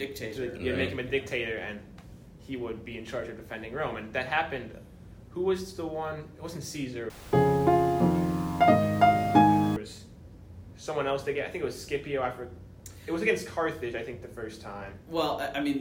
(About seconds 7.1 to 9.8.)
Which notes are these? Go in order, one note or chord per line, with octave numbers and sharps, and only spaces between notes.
F2 C#3 G#4
F4
F2 D#3
F5
G#2 D#3 D#5
F5
G#2 D#3 G#5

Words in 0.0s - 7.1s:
dictator. yeah, Right. make him a dictator, and he would be in charge of defending Rome. And that happened. Who was the one? It wasn't Caesar.